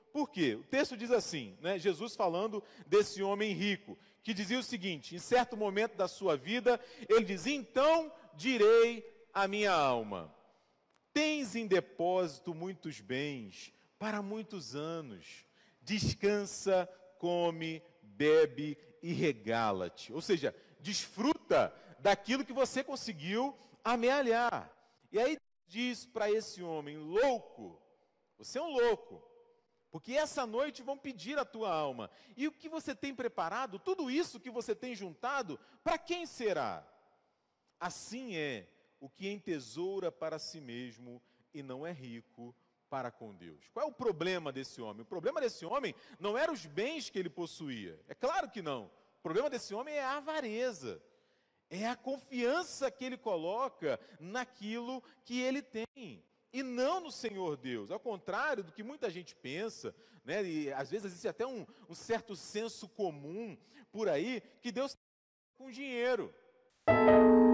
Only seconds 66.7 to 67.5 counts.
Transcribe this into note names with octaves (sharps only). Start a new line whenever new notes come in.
B2 G#3 D#4 A4 E5
D#5